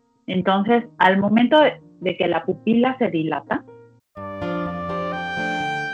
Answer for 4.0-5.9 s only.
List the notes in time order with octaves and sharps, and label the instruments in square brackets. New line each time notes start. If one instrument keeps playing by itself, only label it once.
[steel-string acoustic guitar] G2 [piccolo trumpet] D5
[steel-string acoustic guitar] F3 D4 F4
[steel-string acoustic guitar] F2 [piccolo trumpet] D5
[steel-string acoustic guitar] F3 D4 G4 C5
[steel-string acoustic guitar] F2 [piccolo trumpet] G5
[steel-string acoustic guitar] F3 A3 D4
D3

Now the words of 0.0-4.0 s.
Entonces, al momento de, que la pupila se dilata,